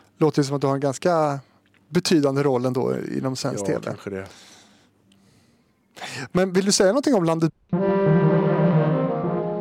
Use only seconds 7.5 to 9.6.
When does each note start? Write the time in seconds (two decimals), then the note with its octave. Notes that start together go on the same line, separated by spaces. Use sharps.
7.72 F3 G3
7.88 F3
8.06 D#3
8.14 F3
8.23 D#3
8.32 F3
8.39 D#3
8.47 F3
8.57 D#3
8.65 F3
8.73 D#3 A#3
8.90 C4
9.07 A#3
9.24 F3 G#3